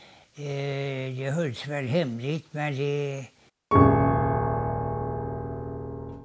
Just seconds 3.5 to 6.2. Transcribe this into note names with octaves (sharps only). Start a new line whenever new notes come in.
D#1 C2 F#2 G#3 C#6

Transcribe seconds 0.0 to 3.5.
eh, det hölls väl hemligt men det är